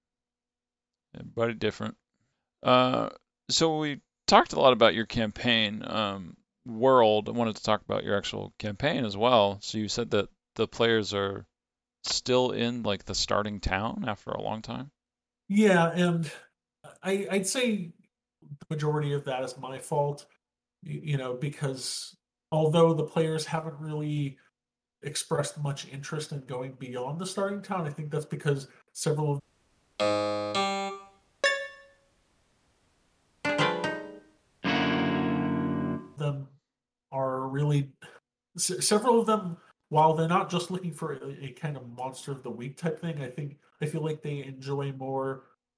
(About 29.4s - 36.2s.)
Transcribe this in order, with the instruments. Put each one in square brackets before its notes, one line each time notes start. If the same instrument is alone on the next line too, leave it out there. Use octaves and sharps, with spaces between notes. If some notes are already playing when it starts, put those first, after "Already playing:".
[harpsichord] G#2
G3
[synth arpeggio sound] C#5 A6
[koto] D4 G#4
F3 G3 A3 G#4 B4 D5
D#4
[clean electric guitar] F#2 D3 A#3 B3 E4 F#4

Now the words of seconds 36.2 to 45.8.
them are really several of them while they're not just looking for a, a, kind of monster of the week type thing i think i feel like they enjoy more